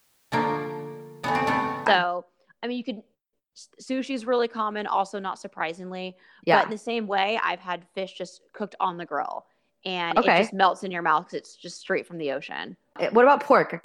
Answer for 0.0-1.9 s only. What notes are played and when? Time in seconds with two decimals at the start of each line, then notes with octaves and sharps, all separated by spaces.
0.32 D3 F3 A3 A#3
1.23 C#3 E3 A3 B3
1.35 C4
1.47 A3 B3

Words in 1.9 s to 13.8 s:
So, I mean, you could, sushi is really common, also not surprisingly. yeah. But in the same way, I've had fish just cooked on the grill and Okay. it just melts in your mouth because it's just straight from the ocean. Eh, What about pork?